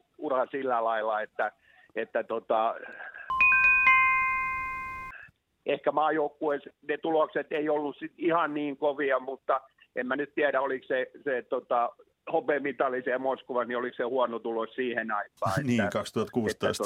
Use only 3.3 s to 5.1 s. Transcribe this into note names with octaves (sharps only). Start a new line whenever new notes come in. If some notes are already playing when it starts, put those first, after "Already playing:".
Already playing: C6
D#7
G6
D#7
C6 C7